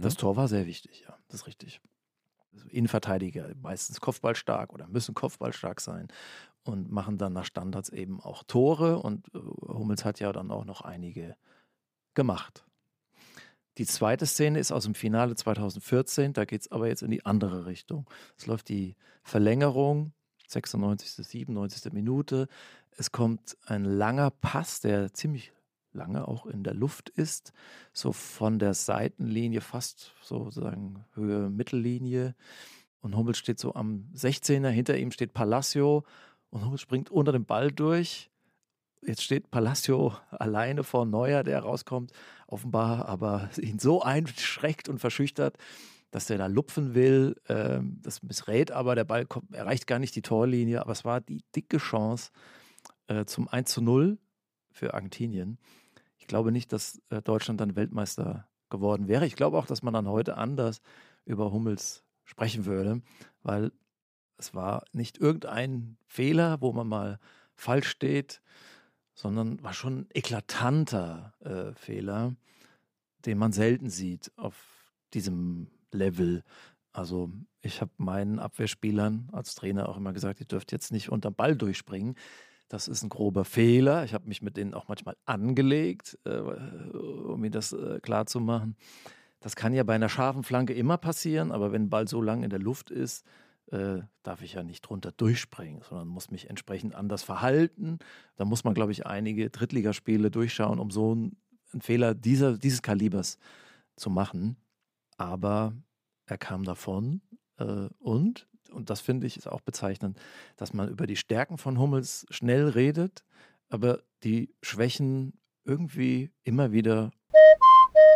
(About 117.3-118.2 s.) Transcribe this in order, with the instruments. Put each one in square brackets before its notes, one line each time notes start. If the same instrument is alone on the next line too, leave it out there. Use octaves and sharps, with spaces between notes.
[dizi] D#5
C6
D#5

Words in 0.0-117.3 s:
Ne? Das Tor war sehr wichtig, ja, das ist richtig. Also Innenverteidiger meistens kopfballstark oder müssen kopfballstark sein und machen dann nach Standards eben auch Tore. Und äh, Hummels hat ja dann auch noch einige gemacht. Die zweite Szene ist aus dem Finale 2014, da geht es aber jetzt in die andere Richtung. Es läuft die Verlängerung, 96., 97. Minute. Es kommt ein langer Pass, der ziemlich lange auch in der Luft ist, so von der Seitenlinie fast sozusagen Höhe Mittellinie. Und Hummels steht so am 16er, hinter ihm steht Palacio und Hummels springt unter dem Ball durch Jetzt steht Palacio alleine vor Neuer, der rauskommt, offenbar aber ihn so einschreckt und verschüchtert, dass er da lupfen will. Ähm, das missrät aber, der Ball kommt, erreicht gar nicht die Torlinie, aber es war die dicke Chance äh, zum 1 zu 0 für Argentinien. Ich glaube nicht, dass äh, Deutschland dann Weltmeister geworden wäre. Ich glaube auch, dass man dann heute anders über Hummels sprechen würde, weil es war nicht irgendein Fehler, wo man mal falsch steht, sondern war schon ein eklatanter äh, Fehler, den man selten sieht auf diesem Level. Also ich habe meinen Abwehrspielern als Trainer auch immer gesagt, ihr dürft jetzt nicht unter Ball durchspringen. Das ist ein grober Fehler. Ich habe mich mit denen auch manchmal angelegt, äh, um mir das äh, klar. Das kann ja bei einer scharfen Flanke immer passieren, aber wenn ein Ball so lang in der Luft ist, äh, darf ich ja nicht drunter durchspringen, sondern muss mich entsprechend anders verhalten. Da muss man, glaube ich, einige Drittligaspiele durchschauen, um so einen, einen Fehler dieser, dieses Kalibers zu machen. Aber er kam davon äh, und, und das finde ich ist auch bezeichnend, dass man über die Stärken von Hummels schnell redet, aber die Schwächen irgendwie immer wieder